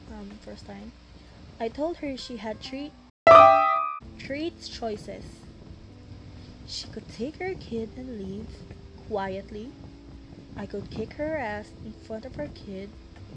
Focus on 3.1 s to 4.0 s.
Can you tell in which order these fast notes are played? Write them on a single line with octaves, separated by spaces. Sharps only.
E5 D6 D#6 G5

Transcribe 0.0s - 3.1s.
Um, first time. I told her she had three,